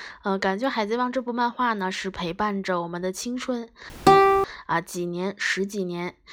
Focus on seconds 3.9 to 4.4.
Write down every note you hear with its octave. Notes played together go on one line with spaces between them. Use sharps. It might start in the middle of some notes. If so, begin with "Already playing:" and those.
G4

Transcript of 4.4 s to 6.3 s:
啊，几年、十几年，